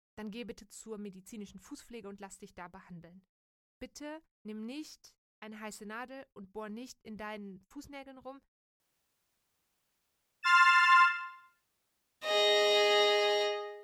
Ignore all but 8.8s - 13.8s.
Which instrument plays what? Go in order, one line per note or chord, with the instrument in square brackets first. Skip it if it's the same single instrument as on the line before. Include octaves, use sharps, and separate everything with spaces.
[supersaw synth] C6 F6 A6 E7
[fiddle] G#4 D#5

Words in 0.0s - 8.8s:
dann geh bitte zur medizinischen Fußpflege und lass dich da behandeln. Bitte nimm nicht eine heiße Nadel und bohr nicht in deinen Fußnägeln rum.